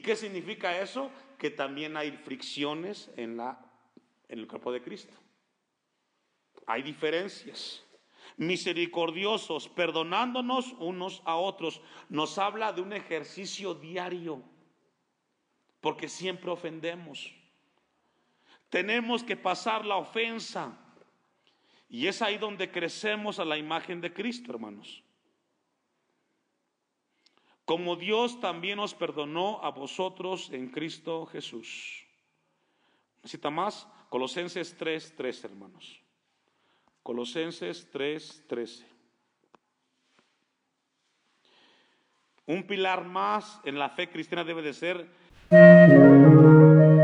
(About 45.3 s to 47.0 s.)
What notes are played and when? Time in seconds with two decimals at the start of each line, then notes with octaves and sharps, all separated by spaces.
45.52 F3 D#5
45.88 C#3 D#5
45.96 C#5
46.02 A#4
46.10 C#5
46.24 D#3 G#4
46.37 G#4
46.43 A#4
46.61 C#5
46.78 D#5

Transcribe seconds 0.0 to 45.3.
qué significa eso? Que también hay fricciones en la en el cuerpo de Cristo. Hay diferencias. Misericordiosos, perdonándonos unos a otros. Nos habla de un ejercicio diario, porque siempre ofendemos. Tenemos que pasar la ofensa. Y es ahí donde crecemos a la imagen de Cristo, hermanos. Como Dios también os perdonó a vosotros en Cristo Jesús. ¿Necesita más? Colosenses 3, 3, hermanos. Colosenses 3, 13. Un pilar más en la fe cristiana debe de ser